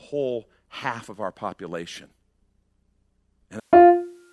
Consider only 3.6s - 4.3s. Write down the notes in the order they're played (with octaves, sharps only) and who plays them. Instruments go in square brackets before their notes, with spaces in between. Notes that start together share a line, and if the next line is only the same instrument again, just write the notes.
[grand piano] F4